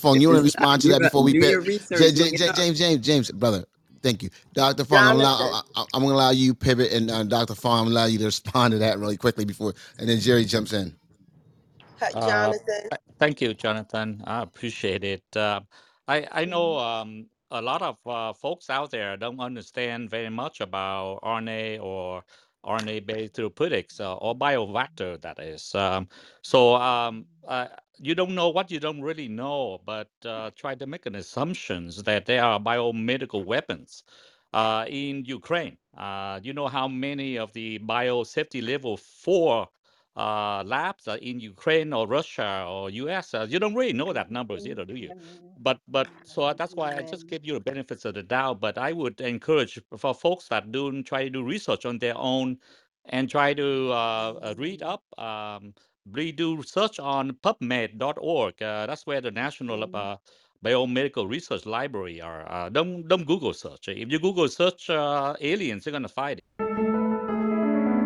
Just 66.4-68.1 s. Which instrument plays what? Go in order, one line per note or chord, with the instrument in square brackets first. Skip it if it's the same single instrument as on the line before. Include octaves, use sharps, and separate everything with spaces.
[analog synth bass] G#3 [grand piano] A4
[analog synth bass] A3 [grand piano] A4
[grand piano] B4
A4
[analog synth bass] A3 [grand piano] G#4
[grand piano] G#4
E4
D4
C#4
B3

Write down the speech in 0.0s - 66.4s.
Fong, you want to respond to that before we pivot? J- J- James, James, James, brother. Thank you, Doctor Farm. I'm, allow, I, I- I'm gonna allow you pivot, and uh, Doctor Farm I'm allow you to respond to that really quickly before, and then Jerry jumps in. Huh, Uh, Jonathan. th- thank you, Jonathan. I appreciate it. Uh, I I know um, a lot of uh, folks out there don't understand very much about RNA or RNA-based therapeutics uh, or biovector, that is. Um, so um, uh, you don't know what you don't really know, but uh, try to make an assumptions that they are biomedical weapons. Uh, in Ukraine, uh, you know how many of the biosafety level four uh, labs uh, in Ukraine or Russia or US. Uh, you don't really know that numbers either, do you? But but so that's why I just give you the benefits of the doubt. But I would encourage for folks that do try to do research on their own and try to uh, uh, read up. Um, redo search on PubMed.org. Uh, that's where the National uh, Biomedical Research Library are. Uh, don't don't Google search. If you Google search uh, aliens, you're gonna find